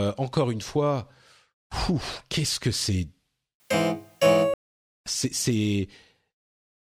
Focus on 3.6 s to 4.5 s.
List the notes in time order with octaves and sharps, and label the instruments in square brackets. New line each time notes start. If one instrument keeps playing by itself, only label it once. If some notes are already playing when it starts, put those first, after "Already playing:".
[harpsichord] G#2 E3 C5
G#2 E3 C#5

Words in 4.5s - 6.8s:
C'est